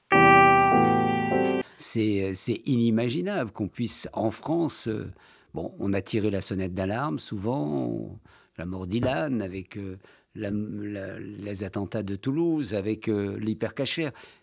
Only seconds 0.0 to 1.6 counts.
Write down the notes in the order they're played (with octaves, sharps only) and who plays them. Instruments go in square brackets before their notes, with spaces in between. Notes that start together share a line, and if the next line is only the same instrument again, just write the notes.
[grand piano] E2 C3 E3 G3 [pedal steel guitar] G4
[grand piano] A2 E3 B3 F#4 A4
G3 C4 F#4 A4